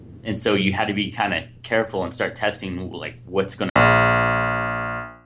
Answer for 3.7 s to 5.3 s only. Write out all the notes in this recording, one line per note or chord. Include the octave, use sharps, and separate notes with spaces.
A#1